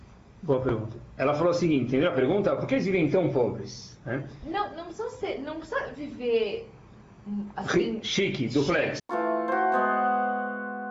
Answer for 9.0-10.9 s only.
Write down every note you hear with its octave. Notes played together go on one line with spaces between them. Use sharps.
E3 A3 F4 C#6
F#4 C5
G#3 B3 C5